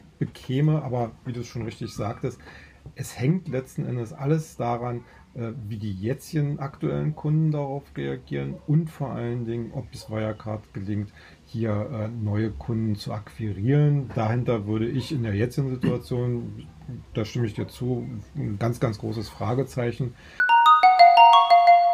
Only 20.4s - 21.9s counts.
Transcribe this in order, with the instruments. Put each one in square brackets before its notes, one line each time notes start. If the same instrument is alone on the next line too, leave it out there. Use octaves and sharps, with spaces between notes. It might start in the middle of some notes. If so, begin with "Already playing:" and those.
Already playing: [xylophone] F#6
A#5
D#6
F#5
F5
A#5
C#6
F5
F5